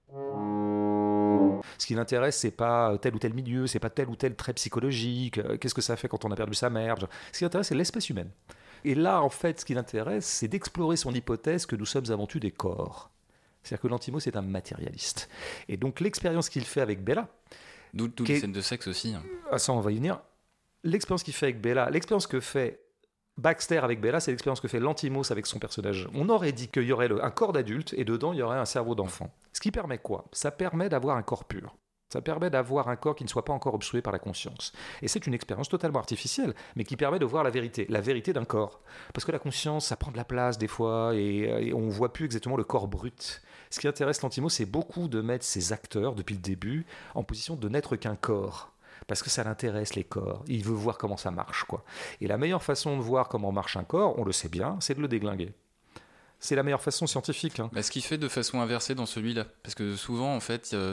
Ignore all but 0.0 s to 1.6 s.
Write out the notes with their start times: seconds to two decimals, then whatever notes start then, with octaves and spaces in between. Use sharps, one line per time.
0.10 C#3
0.27 G#2
1.30 G2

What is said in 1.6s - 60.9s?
Ce qui l'intéresse, c'est pas tel ou tel milieu, c'est pas tel ou tel trait psychologique. Euh, qu'est-ce que ça fait quand on a perdu sa mère Ce qui l'intéresse, c'est l'espèce humaine. Et là, en fait, ce qui l'intéresse, c'est d'explorer son hypothèse que nous sommes avant tout des corps. C'est-à-dire que l'antimo, c'est un matérialiste. Et donc, l'expérience qu'il fait avec Bella. D'où les scènes de sexe aussi. Hein. Ah, ça, on va y venir l'expérience qu'il fait avec Bella, l'expérience que fait Baxter avec Bella, c'est l'expérience que fait Lantimos avec son personnage. On aurait dit qu'il y aurait un corps d'adulte et dedans il y aurait un cerveau d'enfant. Ce qui permet quoi? Ça permet d'avoir un corps pur. Ça permet d'avoir un corps qui ne soit pas encore obstrué par la conscience. Et c'est une expérience totalement artificielle, mais qui permet de voir la vérité, la vérité d'un corps. Parce que la conscience, ça prend de la place des fois, et, on ne voit plus exactement le corps brut. Ce qui intéresse Lantimos, c'est beaucoup de mettre ses acteurs, depuis le début, en position de n'être qu'un corps parce que ça l'intéresse les corps. Il veut voir comment ça marche, quoi. Et la meilleure façon de voir comment marche un corps, on le sait bien, c'est de le déglinguer. C'est la meilleure façon scientifique. Hein. Bah, ce qu'il fait de façon inversée dans celui-là, parce que souvent, en fait, euh,